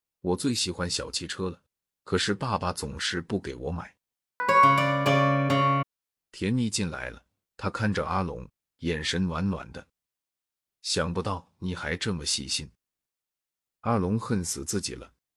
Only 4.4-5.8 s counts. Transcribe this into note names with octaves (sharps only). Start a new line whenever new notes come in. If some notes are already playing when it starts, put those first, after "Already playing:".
Already playing: B4
C#5
C#3
D5
C#3 D5
C#3